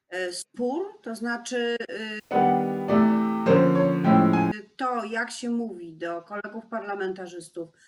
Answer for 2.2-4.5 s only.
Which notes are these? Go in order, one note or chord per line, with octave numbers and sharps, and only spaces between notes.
D#3 G3 B3 D4 F#5
C3 E3 A3 D5
D3 F3 A#3 C#4 C5
C#5
A2 F3 G#3 C#4 E4 G5
G#5